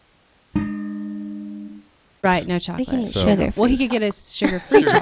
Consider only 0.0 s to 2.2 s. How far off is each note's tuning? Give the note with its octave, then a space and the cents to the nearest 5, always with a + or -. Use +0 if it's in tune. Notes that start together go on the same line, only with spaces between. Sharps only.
G#3 +0 D4 +45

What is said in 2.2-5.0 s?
Right, no chocolate. we chocolate. can eat So- sugar Well, he could get us sugar-free chocolate.